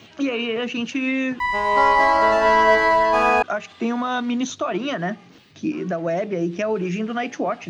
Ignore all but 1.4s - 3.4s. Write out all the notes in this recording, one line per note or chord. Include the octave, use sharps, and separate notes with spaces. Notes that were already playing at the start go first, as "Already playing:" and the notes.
Already playing: B5
G#3
C#4
E4
A3 B5
A5
E4 B5
E4
A3
B3 G#5